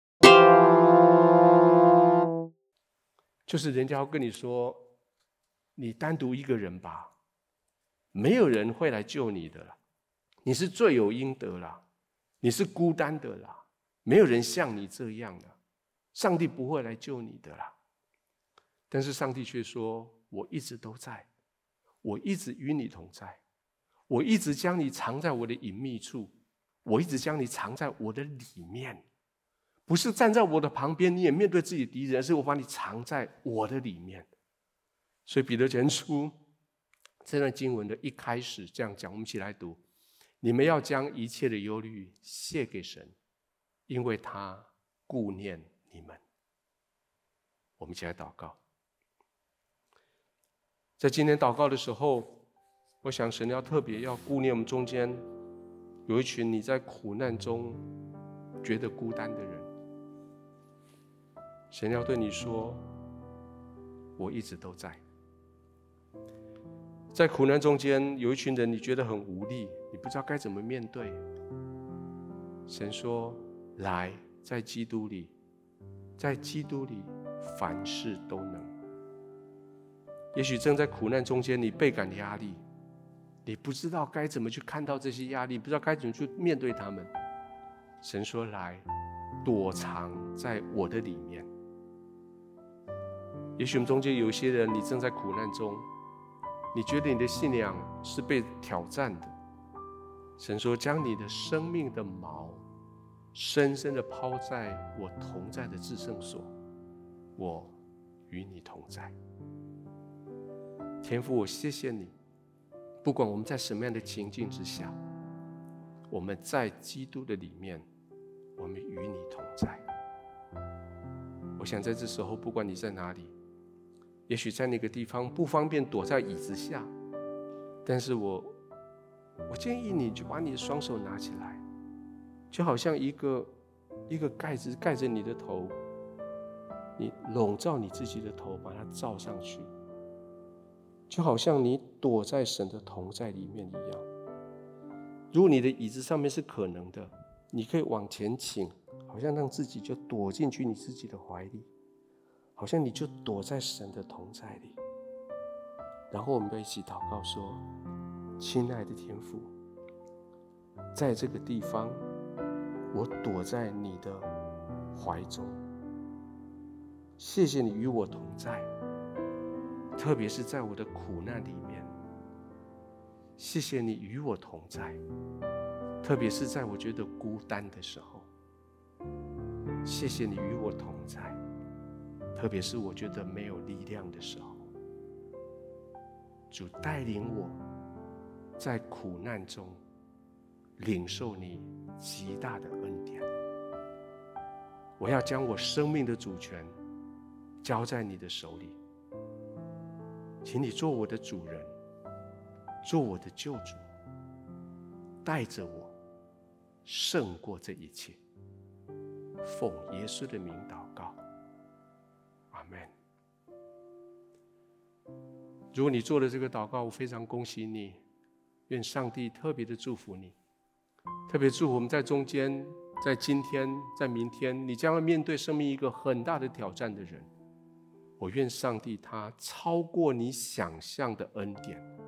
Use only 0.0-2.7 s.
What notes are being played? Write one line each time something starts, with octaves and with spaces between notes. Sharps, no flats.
E3 F3 F4 G4 C5 F5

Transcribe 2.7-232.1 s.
就是人家要跟你说：“你单独一个人吧，没有人会来救你的了，你是罪有应得了，你是孤单的了，没有人像你这样的，上帝不会来救你的了。”但是上帝却说：“我一直都在。”我一直与你同在，我一直将你藏在我的隐秘处，我一直将你藏在我的里面，不是站在我的旁边，你也面对自己的敌人，而是我把你藏在我的里面。所以彼得前书这段经文的一开始这样讲，我们一起来读：你们要将一切的忧虑卸给神，因为他顾念你们。我们一起来祷告。在今天祷告的时候，我想神要特别要顾念我们中间有一群你在苦难中觉得孤单的人。神要对你说：“我一直都在。”在苦难中间有一群人，你觉得很无力，你不知道该怎么面对。神说：“来，在基督里，在基督里，凡事都能。”也许正在苦难中间，你倍感压力，你不知道该怎么去看到这些压力，不知道该怎么去面对他们。神说：“来，躲藏在我的里面。”也许我们中间有一些人，你正在苦难中，你觉得你的信仰是被挑战的，神说：“将你的生命的锚深深的抛在我同在的至圣所，我与你同在。”天父，我谢谢你，不管我们在什么样的情境之下，我们在基督的里面，我们与你同在。我想在这时候，不管你在哪里。也许在那个地方不方便躲在椅子下，但是我我建议你就把你的双手拿起来，就好像一个一个盖子盖着你的头，你笼罩你自己的头，把它罩上去，就好像你躲在神的同在里面一样。如果你的椅子上面是可能的，你可以往前倾，好像让自己就躲进去你自己的怀里。好像你就躲在神的同在里，然后我们就一起祷告说：“亲爱的天父，在这个地方，我躲在你的怀中。谢谢你与我同在，特别是在我的苦难里面。谢谢你与我同在，特别是在我觉得孤单的时候。谢谢你与我同在。”特别是我觉得没有力量的时候，主带领我，在苦难中领受你极大的恩典。我要将我生命的主权交在你的手里，请你做我的主人，做我的救主，带着我胜过这一切。奉耶稣的名祷告。阿门如果你做了这个祷告，我非常恭喜你，愿上帝特别的祝福你，特别祝福我们在中间，在今天，在明天，你将要面对生命一个很大的挑战的人。我愿上帝他超过你想象的恩典